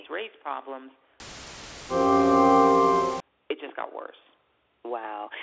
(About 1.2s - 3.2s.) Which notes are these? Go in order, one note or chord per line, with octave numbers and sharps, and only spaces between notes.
F#2 F3 C4 G4 C6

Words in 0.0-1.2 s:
its race problems,